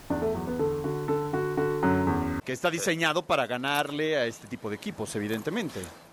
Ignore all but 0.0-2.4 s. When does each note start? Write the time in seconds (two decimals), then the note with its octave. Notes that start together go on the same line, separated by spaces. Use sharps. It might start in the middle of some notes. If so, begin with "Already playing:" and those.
0.10 E2 D4
0.22 A3
0.35 E2 F#3
0.47 B3
0.59 D3 A4
0.84 D3 F#4
1.08 D3 A4
1.33 D3 F#4
1.57 D3 F#4
1.83 F#2 F#3
2.07 E2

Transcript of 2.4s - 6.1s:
que está diseñado para ganarle a este tipo de equipos, evidentemente.